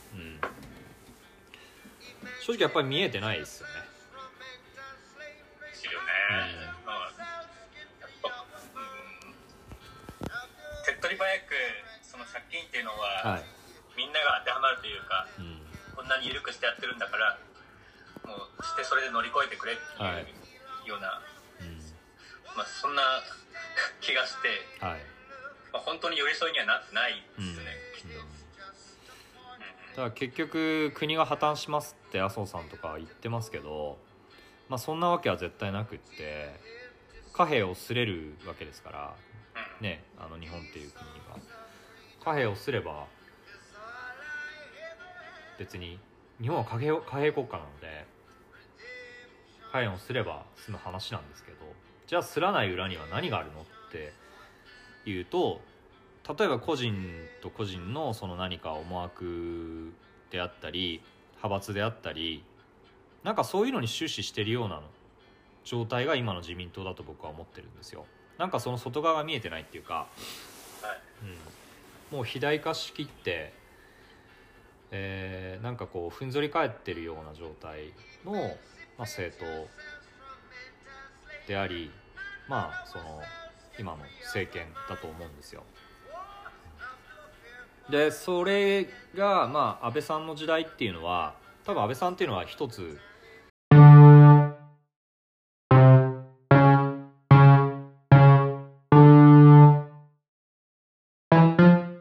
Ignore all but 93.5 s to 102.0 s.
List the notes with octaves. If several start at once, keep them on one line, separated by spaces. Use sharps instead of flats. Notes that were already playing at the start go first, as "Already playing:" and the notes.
D3
C3
C#3
C#3
C#3
D3
E3
F3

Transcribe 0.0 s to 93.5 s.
うん、正直やっぱり見えてないですよね。ですよね、うんり早くその借金っていうのは、はい、みんなが当てはまるというかうん、こんなに緩くしてやってるんだからもうしてそれで乗り越えてくれっていうはい。ような、うまあ、そんな気がして、ん、はい。まあ、本当に寄り添いにはなってないうんですよね、きっと、うん。うん。だから結局国が破綻しますって麻生さんとか言ってますけど、まあ、そんなわけは絶対なくって貨幣をすれるわけですからうんねあの日本っていう国が貨幣をすれば別に日本は貨幣貨幣国家なので貨幣をすれば済む話なんですけどじゃあすらない裏には何があるのっていうと例えば個人と個人のその何か思惑であったり派閥であったりなんかそういうのに終始してるような状態が今の自民党だと僕は思ってるんですよ。なんかその外側が見えてないっていうか、はい。うん、もう肥大化しきって、えーなんかこうふんぞり返ってるような状態の、まあ、政党でありまあその今の政権だと思うんですよ。でそれがまあ安倍さんの時代っていうのは多分安倍さんっていうのは一つ